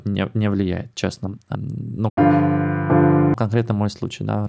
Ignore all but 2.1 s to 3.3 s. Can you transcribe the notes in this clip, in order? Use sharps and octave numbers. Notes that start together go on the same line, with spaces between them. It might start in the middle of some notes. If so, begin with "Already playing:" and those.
G2 D3 F3 F4
G2 D3 F3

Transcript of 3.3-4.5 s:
конкретно мой случай, да,